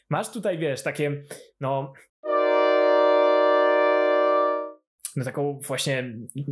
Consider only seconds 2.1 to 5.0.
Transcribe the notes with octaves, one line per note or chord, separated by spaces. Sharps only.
D#4 F#4 A#4 C5 D5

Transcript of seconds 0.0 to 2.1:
Masz tutaj, wiesz, takie, no,